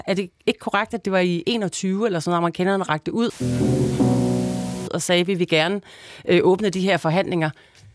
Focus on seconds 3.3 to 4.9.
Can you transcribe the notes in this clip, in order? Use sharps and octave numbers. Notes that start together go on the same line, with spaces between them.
E1
D2 C3
C#2
B2 F#3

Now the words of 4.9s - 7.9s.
og sagde, at vi vil gerne øh, åbne de her forhandlinger?